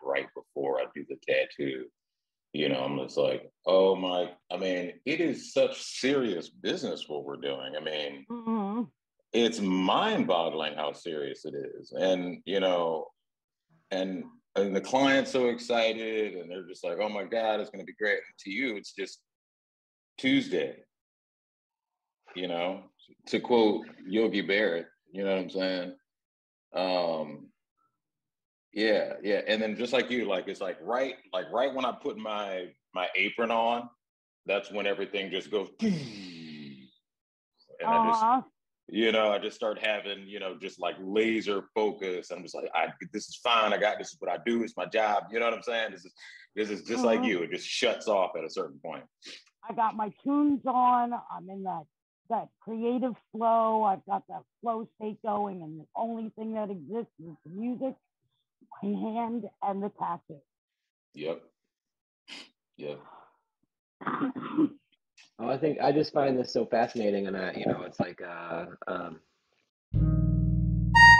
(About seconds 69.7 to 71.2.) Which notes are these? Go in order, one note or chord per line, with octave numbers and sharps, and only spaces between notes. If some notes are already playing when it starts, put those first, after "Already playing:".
A#1 D#3
A#5